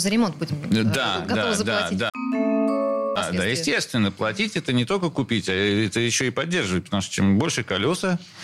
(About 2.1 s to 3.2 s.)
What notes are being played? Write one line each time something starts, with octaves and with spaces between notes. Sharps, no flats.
A#3 C4 D#6
A3 C#4 A4 E5
C#5 C#6 D6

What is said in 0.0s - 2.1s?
за ремонт будем э, Да, готовы да, да, заплатить да,